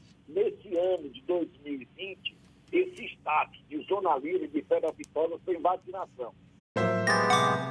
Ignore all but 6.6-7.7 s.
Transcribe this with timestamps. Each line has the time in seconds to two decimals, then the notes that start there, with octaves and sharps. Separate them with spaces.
6.76 A2 F3 F#3 A#3 C5 E5
7.07 G#3 B3 G4 A6 A#6
7.30 C2 F#5 D6